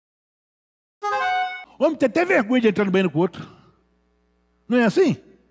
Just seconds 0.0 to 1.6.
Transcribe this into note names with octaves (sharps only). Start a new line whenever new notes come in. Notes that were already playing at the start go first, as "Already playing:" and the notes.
G#4
C5
F#5